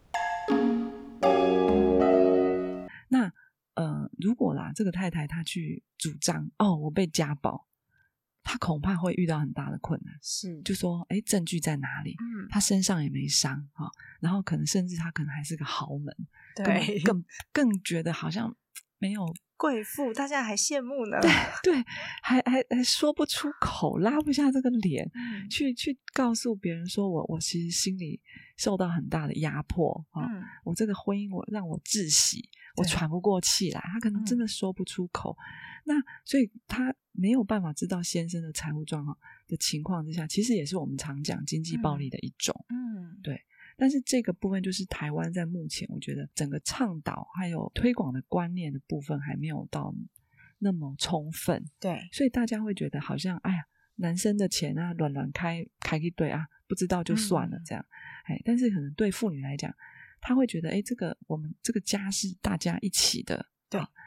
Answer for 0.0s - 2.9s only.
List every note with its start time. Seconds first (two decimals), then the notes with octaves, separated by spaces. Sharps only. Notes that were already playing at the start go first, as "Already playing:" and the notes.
0.14 F5 A5 G#6
0.48 A#3 C#4 G#4
1.23 F#2 G4 C#5 F5 G#5 D6
1.68 C#2 G#3
2.00 F#4 D#5 E5